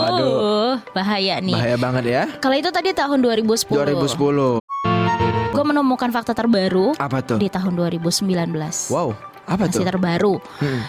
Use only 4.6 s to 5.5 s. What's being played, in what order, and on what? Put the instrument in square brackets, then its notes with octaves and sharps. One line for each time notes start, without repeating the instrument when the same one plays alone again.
[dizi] C#6
[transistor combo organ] A2 F3
[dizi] A#5
[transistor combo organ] F2 A2 [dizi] A#4
[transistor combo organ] A2 [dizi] A#4